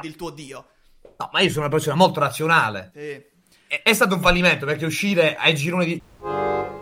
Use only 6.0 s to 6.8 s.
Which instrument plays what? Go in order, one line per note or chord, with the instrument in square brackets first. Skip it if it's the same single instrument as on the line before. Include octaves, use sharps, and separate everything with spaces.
[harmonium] G2 D3 F4 G#4 C5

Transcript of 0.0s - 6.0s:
il tuo dio. No, ma io sono una persona molto razionale. Sì. È, è stato un fallimento perché uscire ai gironi di...